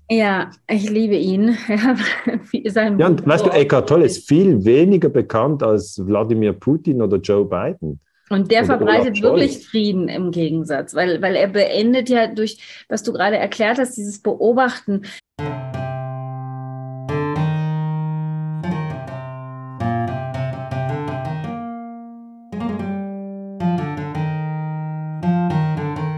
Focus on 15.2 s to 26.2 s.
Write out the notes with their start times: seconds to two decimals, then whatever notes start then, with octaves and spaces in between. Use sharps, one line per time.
15.39 D3
15.46 C3
15.74 C3
17.09 D3
17.36 D#3
18.63 F3
18.71 D#3
18.90 C3
19.07 C3
19.80 A#2
20.07 C3
20.34 C3
20.53 C3
20.71 C3
20.89 D3
21.08 C3
21.25 D#3
21.44 A#3
22.52 G#3
22.60 A#3
22.69 G#3
22.79 G3
23.60 F3
23.78 D3
23.97 D3
24.15 D#3
25.23 F3
25.50 D#3
25.77 D3
25.96 D#3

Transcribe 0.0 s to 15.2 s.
Ja, ich liebe ihn. ja, und weißt du, Eckart Tolle ist viel weniger bekannt als Wladimir Putin oder Joe Biden. Und der verbreitet wirklich Frieden im Gegensatz, weil, weil er beendet ja durch, was du gerade erklärt hast, dieses Beobachten,